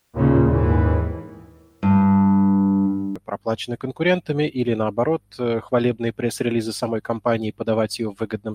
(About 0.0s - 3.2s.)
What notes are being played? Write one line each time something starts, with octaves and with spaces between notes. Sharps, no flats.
D#2 A#2 C#3
D#2 G#2 E3
G2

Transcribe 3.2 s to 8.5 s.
проплачены конкурентами или наоборот хвалебные пресс-релизы самой компании, подавать ее в выгодном